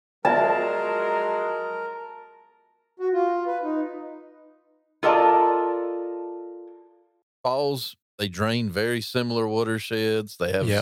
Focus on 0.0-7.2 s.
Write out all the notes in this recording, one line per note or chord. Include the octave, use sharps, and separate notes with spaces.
F3 F#3 G#3 F4 A#4 D5 E5 A5
F#4
F4
B4
D#4
F4 A4 A#4 D5 D#5 A5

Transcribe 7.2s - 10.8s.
Falls, they drain very similar watersheds, they have Yeah.